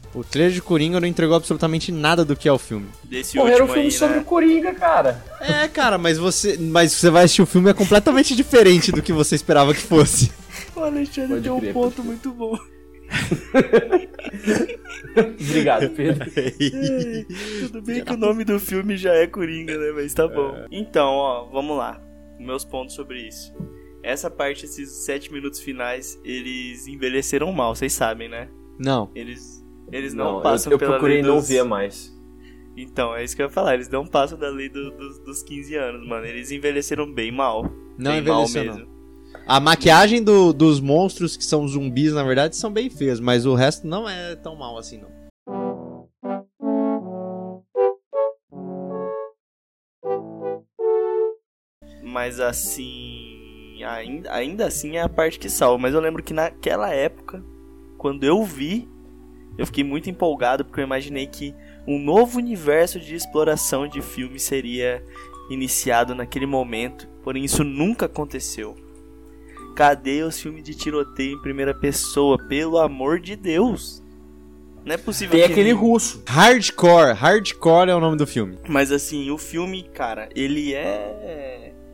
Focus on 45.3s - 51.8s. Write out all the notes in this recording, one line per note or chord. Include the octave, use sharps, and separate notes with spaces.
E2 B2 F#3 G3 B3
G3 B3
A3 C#4
A2 F#3
G4 B4
A4 C#5
D2 C#3 F#3
A4 C#5
A2 E3 G4 B4
G4 B4
F#4 A4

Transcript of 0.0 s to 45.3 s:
O trailer de Coringa não entregou absolutamente nada do que é o filme. Desse Pô, era último um filme aí, sobre né? o Coringa, cara. É, cara, mas você, mas você vai assistir o filme é completamente diferente do que você esperava que fosse. O Alexandre Pode tem um crer, ponto muito bom. Obrigado, Pedro. Tudo bem que o nome do filme já é Coringa, né? Mas tá bom. Então, ó, vamos lá. Meus pontos sobre isso. Essa parte, esses sete minutos finais, eles envelheceram mal, vocês sabem, né? Não. Eles, eles não, Não, passam eu, eu pela procurei lei não dos... ver mais. Então, é isso que eu ia falar. Eles não passam da lei do- dos- dos 15 anos, mano. Eles envelheceram bem mal. Não bem envelheceu, mal não. A maquiagem do- dos monstros que são zumbis, na verdade, são bem feios, mas o resto não é tão mal assim, não.